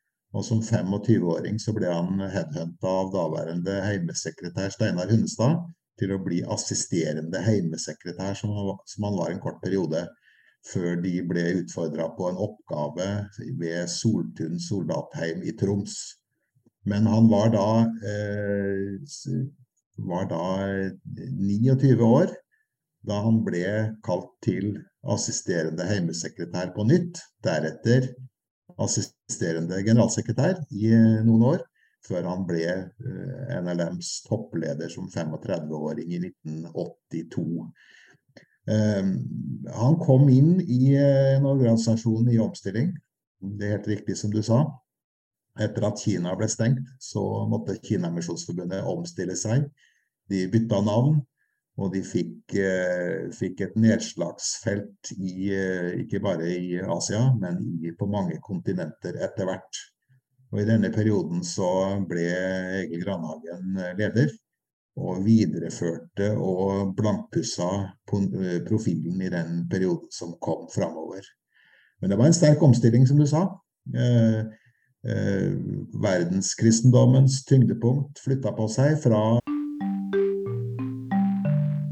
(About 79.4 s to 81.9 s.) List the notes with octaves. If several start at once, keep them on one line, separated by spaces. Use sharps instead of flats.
D4
G3
G4
A#2
C4
G3
D3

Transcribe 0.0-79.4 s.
Og som 25-åring så ble han headhunta av daværende heimesekretær Steinar Hunstad til å bli assisterende heimesekretær, som han, som han var en kort periode. Før de ble utfordra på en oppgave ved Soltun soldatheim i Troms. Men han var da, eh, var da 29 år da han ble kalt til assisterende heimesekretær på nytt. Deretter assisterende generalsekretær i eh, noen år, før han ble eh, NLMs toppleder som 35-åring i 1982. Ehm, han kom inn i eh, en organisasjon i omstilling. Det er helt riktig som du sa. Etter at Kina ble stengt, så måtte Kinamisjonsforbundet omstille seg. De bytta navn, og de fikk, eh, fikk, et nedslagsfelt i, eh, ikke bare i Asia, men i, på mange kontinenter etter hvert. Og I denne perioden så ble Egil Grandhagen eh, leder, og videreførte og blankpussa profilen i den perioden som kom framover. Men det var en sterk omstilling, som du sa. Eh, eh, verdenskristendommens tyngdepunkt flytta på seg fra